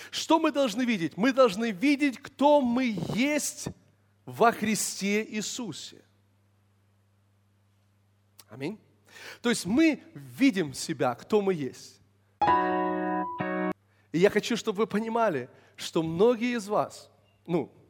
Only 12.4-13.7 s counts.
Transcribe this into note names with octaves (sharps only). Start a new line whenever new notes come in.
G#5
F#3 D#4 F#4 C#5 B5
F#3 D#4 F#4 C#5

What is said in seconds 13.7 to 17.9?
И я хочу, чтобы вы понимали, что многие из вас, ну,